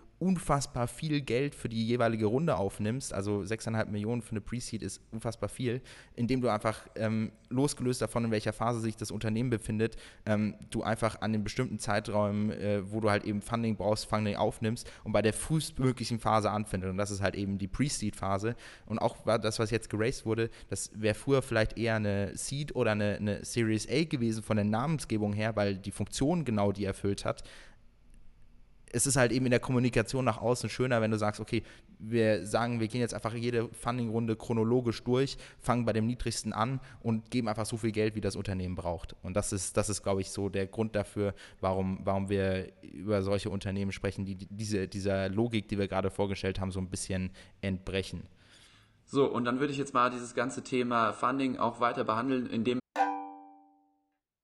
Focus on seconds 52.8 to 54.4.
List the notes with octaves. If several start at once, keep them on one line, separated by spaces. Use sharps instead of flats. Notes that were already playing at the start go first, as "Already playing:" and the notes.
D4 B4 G5 G#5